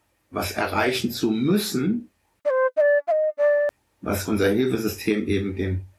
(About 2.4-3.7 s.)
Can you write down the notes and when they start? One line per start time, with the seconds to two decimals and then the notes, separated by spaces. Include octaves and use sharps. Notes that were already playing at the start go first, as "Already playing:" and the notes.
2.45 D5
2.50 C5
2.77 D#5
2.81 D5
3.07 F5
3.11 D#5
3.38 D5